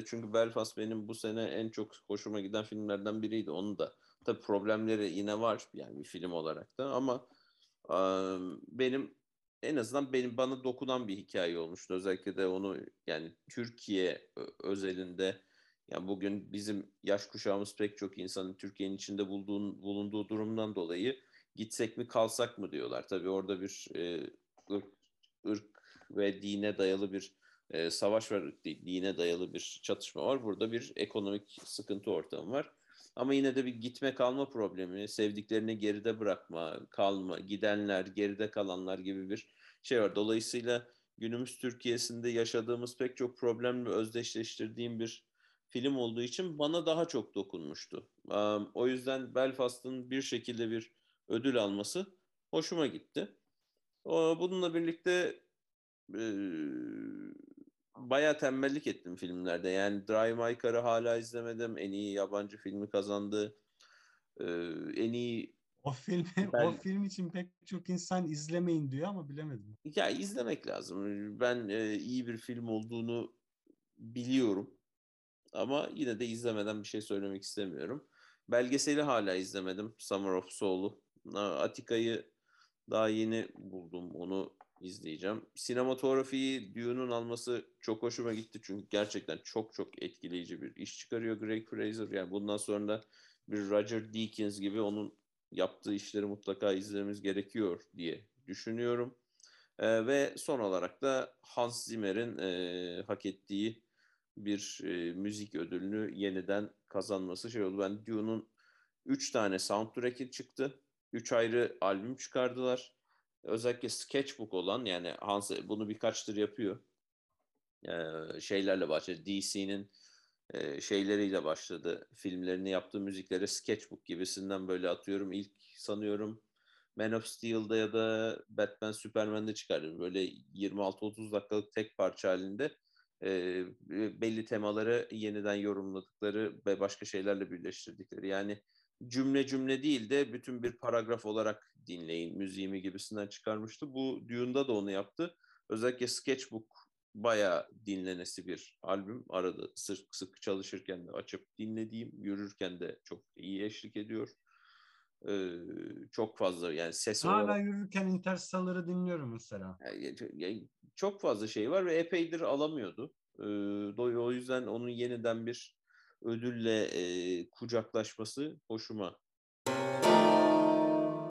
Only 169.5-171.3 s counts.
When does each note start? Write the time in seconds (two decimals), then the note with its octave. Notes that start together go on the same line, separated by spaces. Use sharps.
169.66 C3 C#4
170.02 D#3 F3 A3 D#4 D5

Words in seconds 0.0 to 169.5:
Çünkü Belfast benim bu sene en çok hoşuma giden filmlerden biriydi. Onu da tabii problemleri yine var yani bir film olarak da ama e, benim en azından benim bana dokunan bir hikaye olmuştu. Özellikle de onu yani Türkiye özelinde yani bugün bizim yaş kuşağımız pek çok insanın Türkiye'nin içinde bulduğun, bulunduğu durumdan dolayı gitsek mi kalsak mı diyorlar. Tabii orada bir e, ırk, ırk ve dine dayalı bir e, savaş var, dine dayalı bir çatışma var. Burada bir ekonomik sıkıntı ortamı var. Ama yine de bir gitme kalma problemi, sevdiklerini geride bırakma, kalma, gidenler, geride kalanlar gibi bir şey var. Dolayısıyla günümüz Türkiye'sinde yaşadığımız pek çok problemle özdeşleştirdiğim bir film olduğu için bana daha çok dokunmuştu. O yüzden Belfast'ın bir şekilde bir ödül alması hoşuma gitti. Bununla birlikte e, bayağı tembellik ettim filmlerde. Yani Drive My Car'ı hala izlemedim. En iyi yabancı filmi kazandı. Ee, en iyi o filmi ben, o film için pek çok insan izlemeyin diyor ama bilemedim. Ya izlemek lazım. Ben e, iyi bir film olduğunu biliyorum. Ama yine de izlemeden bir şey söylemek istemiyorum. Belgeseli hala izlemedim. Summer of Soul'u. Atika'yı daha yeni buldum. Onu izleyeceğim. Sinematografiyi Dune'un alması çok hoşuma gitti. Çünkü gerçekten çok çok etkileyici bir iş çıkarıyor Greg Fraser. Yani bundan sonra da bir Roger Deakins gibi onun yaptığı işleri mutlaka izlememiz gerekiyor diye düşünüyorum. Ee, ve son olarak da Hans Zimmer'in e, hak ettiği bir e, müzik ödülünü yeniden kazanması şey oldu. Ben Dune'un 3 tane soundtrack'i çıktı. 3 ayrı albüm çıkardılar. Özellikle sketchbook olan yani Hans bunu birkaçtır yapıyor. Ee, şeylerle başladı. DC'nin e, şeyleriyle başladı. Filmlerini yaptığı müziklere sketchbook gibisinden böyle atıyorum. İlk sanıyorum Man of Steel'da ya da Batman Superman'de çıkardı. Böyle 26-30 dakikalık tek parça halinde e, belli temaları yeniden yorumladıkları ve başka şeylerle birleştirdikleri. Yani cümle cümle değil de bütün bir paragraf olarak dinleyin müziğimi gibisinden çıkarmıştı. Bu Dune'da da onu yaptı. Özellikle Sketchbook bayağı dinlenesi bir albüm. Arada sık sık çalışırken de açıp dinlediğim, yürürken de çok iyi eşlik ediyor. Çok fazla yani ses Hala olarak... yürürken Interstellar'ı dinliyorum mesela. Yani, yani, çok fazla şey var ve epeydir alamıyordu. O yüzden onun yeniden bir ödülle e, kucaklaşması hoşuma